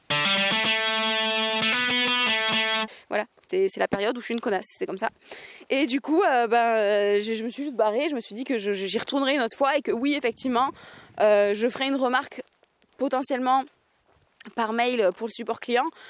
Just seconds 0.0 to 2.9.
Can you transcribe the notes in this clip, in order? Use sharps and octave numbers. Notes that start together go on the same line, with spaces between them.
D3
G3
G3
A3
A3
A3
B3
B3
B3
A3
A3